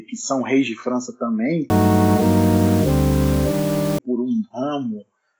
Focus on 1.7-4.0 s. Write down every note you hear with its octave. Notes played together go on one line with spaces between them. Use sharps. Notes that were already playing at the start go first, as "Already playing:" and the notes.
Already playing: G2 F#3 A3 D#4 F#4
G2 F#3 A#3 D#4
D2 D3 G3 C4
D#3 G3 D4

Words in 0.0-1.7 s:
que são reis de França também,